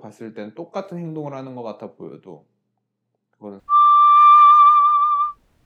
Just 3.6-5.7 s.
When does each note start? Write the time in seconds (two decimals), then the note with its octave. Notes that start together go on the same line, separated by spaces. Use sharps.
3.70 D6